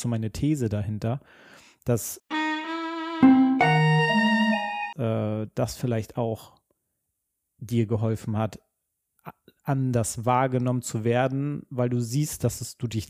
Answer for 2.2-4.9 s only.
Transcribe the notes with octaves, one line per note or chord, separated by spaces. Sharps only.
D#4
E4
C4
D#3 F#5 A#5
G#3 A3
G#5